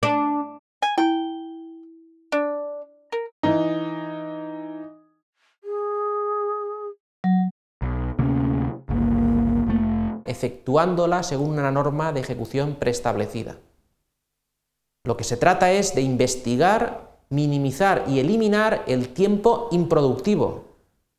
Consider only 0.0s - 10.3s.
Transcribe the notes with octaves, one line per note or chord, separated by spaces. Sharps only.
D4
G#5
E4 G5 G#5
D4
A#4
E3 D#4
G#4
F#3
B1
D2 C3 A#3 C#4
G1 C#2 A#3
F1 A3